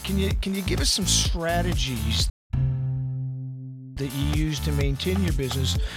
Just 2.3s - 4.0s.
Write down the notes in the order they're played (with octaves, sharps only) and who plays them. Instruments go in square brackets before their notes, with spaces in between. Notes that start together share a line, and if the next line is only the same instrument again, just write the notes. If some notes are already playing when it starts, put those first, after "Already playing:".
[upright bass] C3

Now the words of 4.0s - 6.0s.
that you use to maintain your business